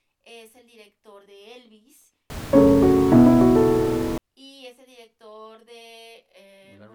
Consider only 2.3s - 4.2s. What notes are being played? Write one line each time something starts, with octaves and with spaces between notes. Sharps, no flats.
F#2 C#3 A3 C#5
F#4
B2 B3 E4
E4
F#4
A4